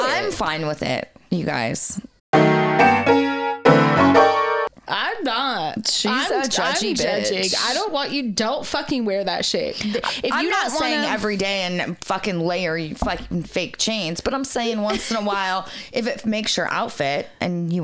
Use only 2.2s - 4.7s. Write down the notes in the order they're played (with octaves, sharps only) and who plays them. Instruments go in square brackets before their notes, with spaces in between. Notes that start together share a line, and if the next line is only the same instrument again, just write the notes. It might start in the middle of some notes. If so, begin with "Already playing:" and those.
[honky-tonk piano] D#3 F#3 A3 D#4
G2 A#3 B3 G5 C#7 E7
C#4 A#4
D3 E3 A3 C4 A#4 B4
F#1 F#2 C#4 C#6
A4 A#4 D5 D#5 G5 C#6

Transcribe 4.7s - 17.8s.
I'm not. She's I'm, a judgy I'm judging. bitch. I don't want you. Don't fucking wear that shit. If I'm you not don't saying wanna, every day and fucking layer you fucking fake chains, but I'm saying once in a while if it makes your outfit and you